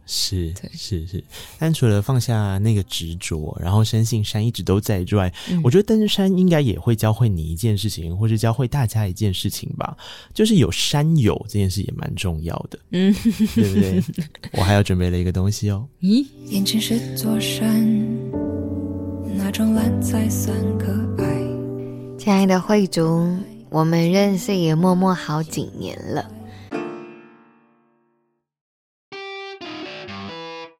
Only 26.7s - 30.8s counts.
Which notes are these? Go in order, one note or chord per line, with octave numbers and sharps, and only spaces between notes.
A#2 D3 D#3 F3 A3
G4
D#4 F4
F#4 D5
G2
E4 B4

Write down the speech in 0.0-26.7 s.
是，对，是是。但除了放下那个执着，然后深信山一直都在之外，嗯、我觉得登山应该也会教会你一件事情，或是教会大家一件事情吧，就是有山友这件事也蛮重要的，嗯，对不对？我还要准备了一个东西哦。咦，眼前是座山，那种蓝才算可爱。亲爱的慧竹，我们认识也默默好几年了。